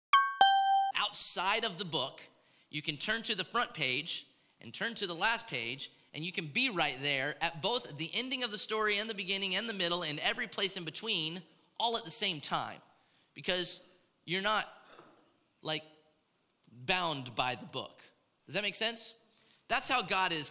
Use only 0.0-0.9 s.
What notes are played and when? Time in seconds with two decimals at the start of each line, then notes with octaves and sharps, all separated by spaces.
0.13 C#6 G6
0.41 G5